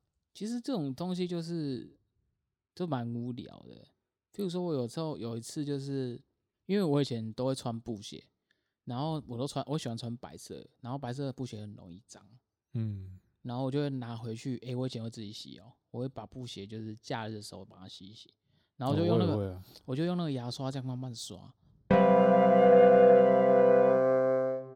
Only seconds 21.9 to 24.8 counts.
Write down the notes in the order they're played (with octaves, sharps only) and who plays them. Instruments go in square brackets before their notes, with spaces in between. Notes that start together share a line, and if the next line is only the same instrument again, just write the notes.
[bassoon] C3 [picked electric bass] F#3 G3 [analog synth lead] B4 [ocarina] F5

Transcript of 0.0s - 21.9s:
其实这种东西就是就蛮无聊的。譬如说，我有时候有一次，就是因为我以前都会穿布鞋，然后我都穿，我喜欢穿白色，然后白色的布鞋很容易脏，嗯，然后我就会拿回去。诶，我以前会自己洗哦，我会把布鞋就是假日的时候把它洗一洗，然后就用那个，哦我，就用那个牙刷这样慢慢刷，